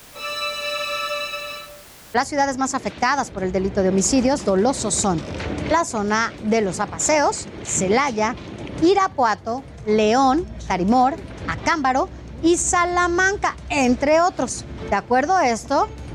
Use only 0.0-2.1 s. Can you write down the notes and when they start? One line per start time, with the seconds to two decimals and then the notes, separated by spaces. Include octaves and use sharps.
0.17 D5 E6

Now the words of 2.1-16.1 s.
Las ciudades más afectadas por el delito de homicidios dolosos son la zona de los Apaseos, Celaya, Irapuato, León, Tarimor, Acámbaro y Salamanca, entre otros. De acuerdo a esto,